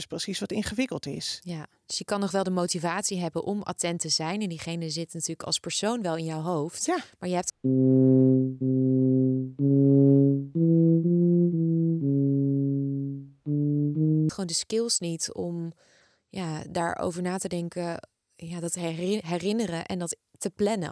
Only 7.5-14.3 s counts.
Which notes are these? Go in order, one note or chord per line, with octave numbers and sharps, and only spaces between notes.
C3
C3
C#3
E3
F3
E3
C#3
D3
D#3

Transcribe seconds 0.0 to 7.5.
precies wat ingewikkeld is. Ja, dus je kan nog wel de motivatie hebben om attent te zijn. En diegene zit natuurlijk als persoon wel in jouw hoofd. Ja. Maar je hebt